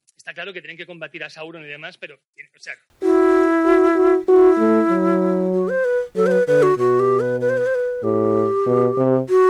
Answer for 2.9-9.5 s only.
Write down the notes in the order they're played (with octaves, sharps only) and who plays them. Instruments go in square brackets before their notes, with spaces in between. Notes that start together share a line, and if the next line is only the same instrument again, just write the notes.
[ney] E4 [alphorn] F#4
[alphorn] F#4
F#4
[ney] E4 [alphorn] F#4
[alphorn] A3
F#3
[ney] F#4
C5
B4
[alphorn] F#3 [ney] A4
[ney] C5
B4
[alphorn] D3 [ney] B4
[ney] F#4
[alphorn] B2 [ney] F#4
[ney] G4
B4
B4
C5
B4
C5
B4
[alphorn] A2 [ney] G4
[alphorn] B2
C3
[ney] F#4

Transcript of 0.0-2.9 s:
Está claro que tienen que combatir a Sauron y demás, pero, o sea,